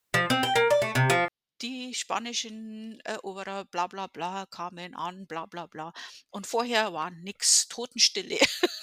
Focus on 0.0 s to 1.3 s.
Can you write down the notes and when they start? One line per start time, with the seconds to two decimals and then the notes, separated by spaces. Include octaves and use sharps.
0.14 F3
0.30 C4
0.43 G5
0.56 A#3
0.70 D5
0.82 A3
0.95 C3
1.10 F3